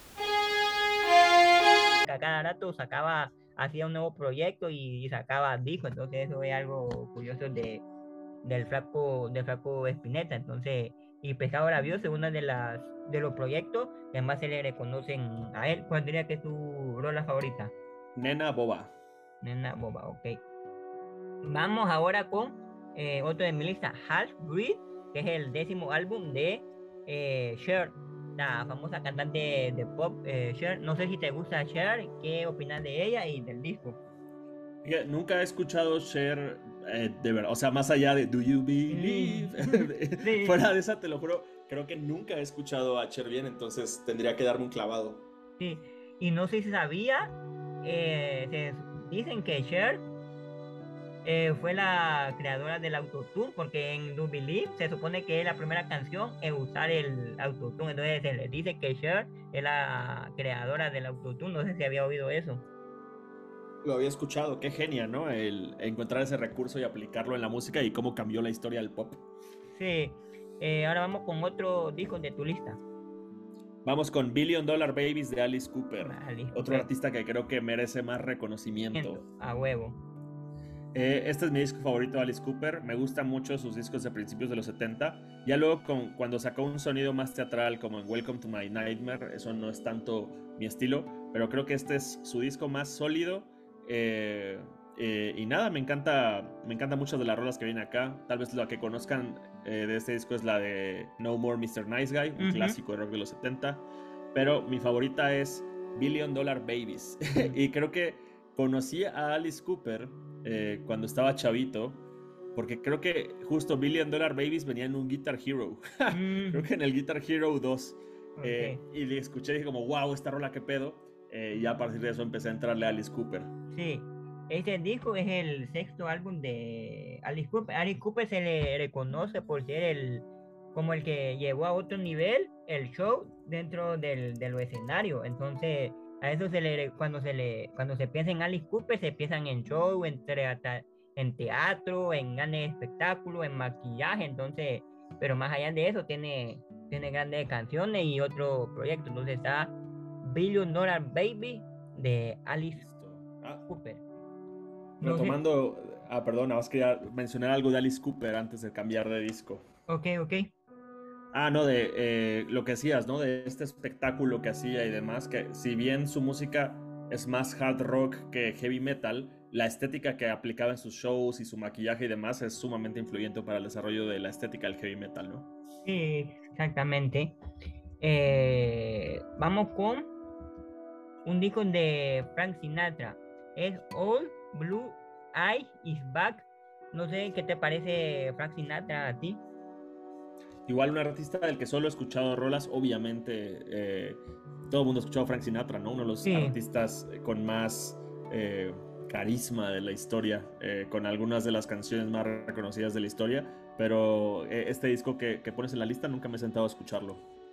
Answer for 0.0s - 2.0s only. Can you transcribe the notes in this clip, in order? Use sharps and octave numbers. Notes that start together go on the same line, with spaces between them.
G#4
F4
G#4